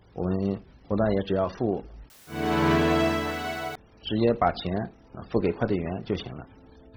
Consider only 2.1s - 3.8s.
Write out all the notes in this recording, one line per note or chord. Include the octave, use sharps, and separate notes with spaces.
E2 D3 A3 E4 F#5
E5
F#5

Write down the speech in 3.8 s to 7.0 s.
直接把钱付给快递员就行了。